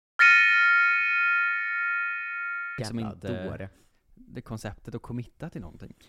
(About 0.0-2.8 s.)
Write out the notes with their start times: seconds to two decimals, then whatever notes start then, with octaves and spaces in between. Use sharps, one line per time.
0.19 F6 A6 A#6 C#7 D#7